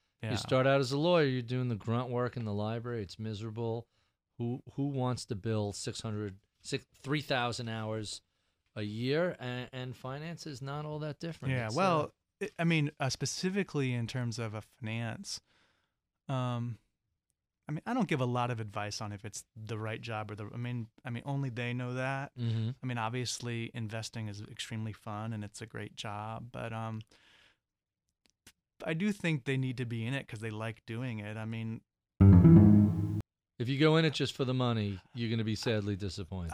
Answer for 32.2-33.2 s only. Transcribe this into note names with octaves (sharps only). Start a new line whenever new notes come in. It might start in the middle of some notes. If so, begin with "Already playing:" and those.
G2
F2
E3
G#2